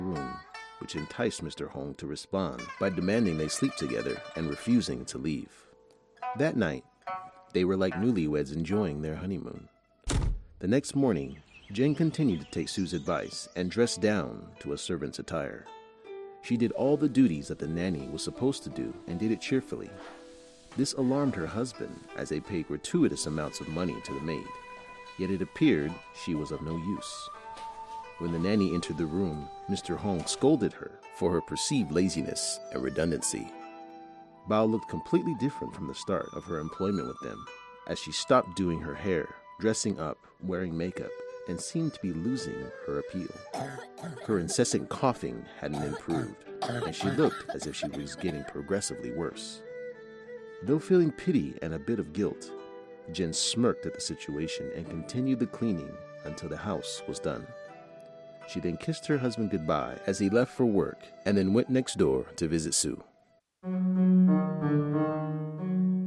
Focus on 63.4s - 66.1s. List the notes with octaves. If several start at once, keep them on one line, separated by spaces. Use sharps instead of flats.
F#3
F#3
D#3
D3
D#3
F#3